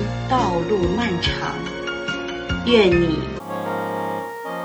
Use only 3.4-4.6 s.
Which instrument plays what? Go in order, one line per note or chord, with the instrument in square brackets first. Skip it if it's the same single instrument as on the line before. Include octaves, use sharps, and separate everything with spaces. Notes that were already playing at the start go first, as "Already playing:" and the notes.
Already playing: [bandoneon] G#2 F3 A#3 C#4
C#5
A#4
F3 A#3 C#4 D#5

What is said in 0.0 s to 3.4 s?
道路漫长，愿你